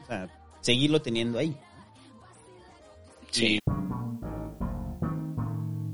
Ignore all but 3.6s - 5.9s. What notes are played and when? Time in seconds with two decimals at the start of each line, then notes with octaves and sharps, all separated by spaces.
3.67 C3 F#3 G#3 D4
3.90 A#2 A3
4.22 A1 A2 D#3
4.60 F#1 D2 A#2 F3
5.02 D#3 A3 C4
5.37 A2 D#3 A3 C#4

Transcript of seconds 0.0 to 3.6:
O sea, seguirlo teniendo ahí. Sí.